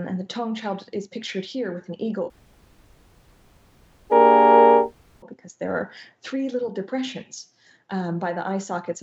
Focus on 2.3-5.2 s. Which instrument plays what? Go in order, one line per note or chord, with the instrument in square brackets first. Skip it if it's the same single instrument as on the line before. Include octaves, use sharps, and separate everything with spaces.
[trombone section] A#3 D4 G4 G#4 A#4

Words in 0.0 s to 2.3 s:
and the Taung child is pictured here with an eagle